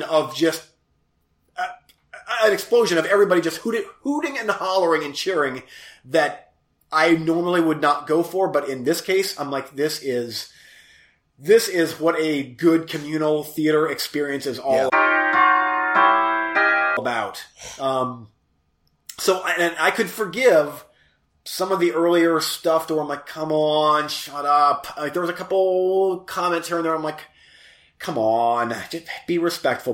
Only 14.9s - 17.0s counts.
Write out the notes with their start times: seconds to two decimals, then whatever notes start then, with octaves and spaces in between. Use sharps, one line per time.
14.92 D#4 F4 G4 C#5
15.33 F4 F#4
15.95 E4 G4 C5 C#5
16.55 G4 D#5 F5 G#5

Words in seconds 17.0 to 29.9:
about. Um, so, and I could forgive some of the earlier stuff to where I'm like, come on, shut up. Like, there was a couple comments here and there. I'm like, come on, just be respectful.